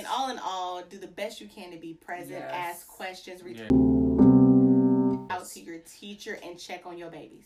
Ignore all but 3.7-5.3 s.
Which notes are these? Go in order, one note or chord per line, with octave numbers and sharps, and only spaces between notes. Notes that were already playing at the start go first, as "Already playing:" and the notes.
Already playing: D2 C3 F#3 C4
C3 G3 B3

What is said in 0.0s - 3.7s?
in all in all, do the best you can to be present, Yes. ask questions, reach Yes.